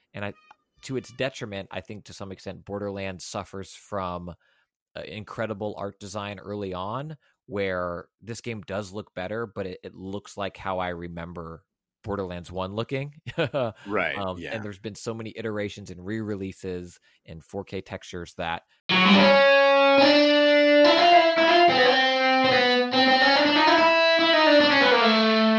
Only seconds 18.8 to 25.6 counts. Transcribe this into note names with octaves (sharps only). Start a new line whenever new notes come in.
F#3
G3
D4
C#4
C#4
D4
E4
F4
E4
E4
F4
C4
B3
C4
C4
B3
C4
C4
C#4
D4
D4
D#4
E4
E4
E4
D#4
D4
D4
C#4
B3
A#3
A3